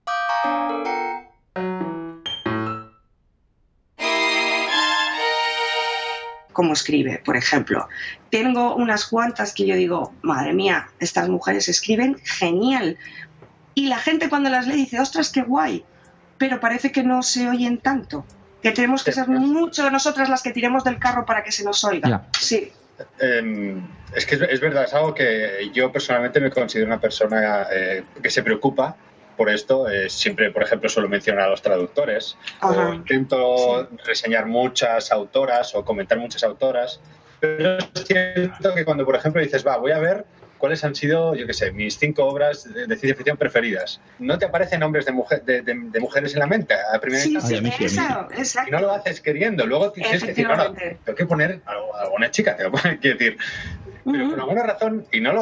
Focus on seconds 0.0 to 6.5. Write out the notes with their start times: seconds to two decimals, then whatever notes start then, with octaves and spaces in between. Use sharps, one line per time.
0.07 F5 D6 D#6 G6
0.29 F5 G#5 A#5 C#6
0.43 B3 D4 C#5 D6 D#6
0.69 B3 A4 A#4
0.85 F4 F#5 G5 A#5 C#7
1.56 F#3
1.81 E3
2.26 G7
2.46 A2
2.66 E6
4.00 A#3 E4 G4 D#5 D#6 C7
4.69 D#4 F5 A5 C6 G#6 A6
5.14 A#4 D#5 F#5 G5 A#5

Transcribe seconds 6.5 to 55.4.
cómo escribe, por ejemplo. Tengo unas cuantas que yo digo, madre mía, estas mujeres escriben genial. Y la gente cuando las lee dice, ostras, qué guay, pero parece que no se oyen tanto. Que tenemos que ser mucho nosotras las que tiremos del carro para que se nos oiga. Sí. Em, es que es, verdad, es algo que yo personalmente me considero una persona eh, que se preocupa por esto. Eh, siempre, por ejemplo, suelo mencionar a los traductores. O intento reseñar muchas autoras o comentar muchas autoras. Pero es cierto que cuando, por ejemplo, dices, va, voy a ver cuáles han sido, yo qué sé, mis cinco obras de, ciencia ficción preferidas. ¿No te aparecen nombres de, mujer, de, mujeres en la mente a primera sí, sí, exacto. Y no lo haces queriendo. Luego tienes que decir, no, no, tengo que poner a alguna chica, tengo que decir. Pero por alguna razón, y no lo